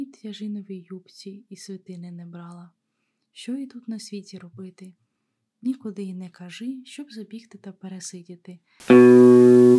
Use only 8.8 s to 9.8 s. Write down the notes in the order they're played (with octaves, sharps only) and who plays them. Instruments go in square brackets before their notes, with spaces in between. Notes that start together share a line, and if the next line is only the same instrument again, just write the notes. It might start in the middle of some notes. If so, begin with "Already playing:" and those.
[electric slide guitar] B2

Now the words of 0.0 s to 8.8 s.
тяжиновій юбці і свитини не брала. Що їй тут на світі робити? Нікуди й не кажи, щоб забігти та пересидіти,